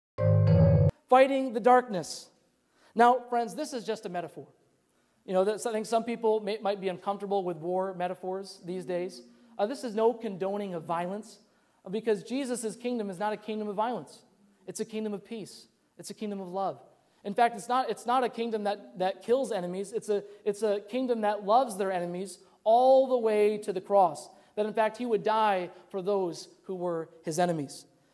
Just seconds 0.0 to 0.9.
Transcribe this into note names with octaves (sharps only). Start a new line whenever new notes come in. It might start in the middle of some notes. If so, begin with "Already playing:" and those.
G#2 D#3 C5 D5
F2 C#3 E3 B4 C#5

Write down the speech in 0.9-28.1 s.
fighting the darkness. Now, friends, this is just a metaphor. You know, I think some people may, might be uncomfortable with war metaphors these days. Uh, this is no condoning of violence because Jesus' kingdom is not a kingdom of violence, it's a kingdom of peace, it's a kingdom of love. In fact, it's not, it's not a kingdom that, that kills enemies, it's a, it's a kingdom that loves their enemies all the way to the cross. That in fact, he would die for those who were his enemies.